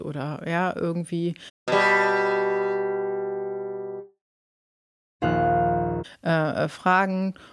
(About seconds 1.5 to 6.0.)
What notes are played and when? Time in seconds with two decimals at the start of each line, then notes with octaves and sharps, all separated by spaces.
1.68 B2 G3
5.22 A#1 D#2 F4 F#6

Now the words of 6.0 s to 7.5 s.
äh, fragend